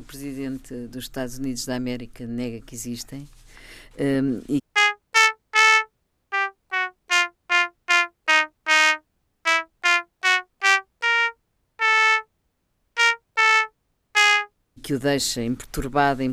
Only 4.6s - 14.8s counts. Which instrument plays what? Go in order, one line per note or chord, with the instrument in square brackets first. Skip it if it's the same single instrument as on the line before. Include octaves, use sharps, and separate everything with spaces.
[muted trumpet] G#4
A4
A4
G4
F#4
F4
F4
F4
D#4
D#4
E4
F4
F#4
G4
A#4
A4
A#4
A4
G#4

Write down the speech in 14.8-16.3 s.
que o deixa imperturbado em